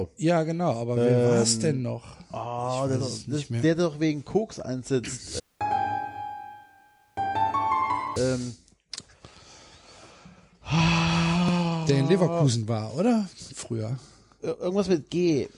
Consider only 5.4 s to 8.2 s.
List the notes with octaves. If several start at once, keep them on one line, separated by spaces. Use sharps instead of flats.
G#5
G5
G5
A5
C#6
C6
B5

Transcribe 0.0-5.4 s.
Ja, genau, aber wer Ähm, war es denn noch? Oh, der, doch, das, der doch wegen Koks einsetzt.